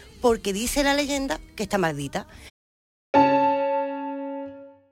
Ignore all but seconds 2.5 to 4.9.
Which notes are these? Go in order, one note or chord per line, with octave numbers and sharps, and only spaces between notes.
C#4 A5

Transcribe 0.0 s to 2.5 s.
porque dice la leyenda que está maldita